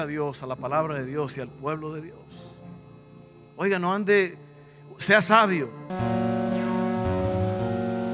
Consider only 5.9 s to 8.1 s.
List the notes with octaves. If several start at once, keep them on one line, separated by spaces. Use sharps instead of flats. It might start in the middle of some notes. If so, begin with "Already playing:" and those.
Already playing: F#3
A#2
F#3
F#2
G#2
G#2
A#2